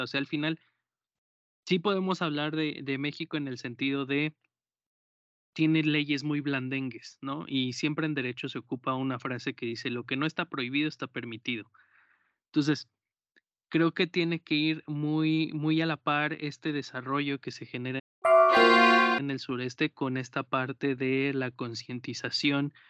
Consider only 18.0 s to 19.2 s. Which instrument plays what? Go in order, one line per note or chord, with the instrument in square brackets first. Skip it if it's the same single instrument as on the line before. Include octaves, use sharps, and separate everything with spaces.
[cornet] F#4 [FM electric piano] E5 C6 F6 [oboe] D6
[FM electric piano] A#3 G5 B6 [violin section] F4 [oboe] C5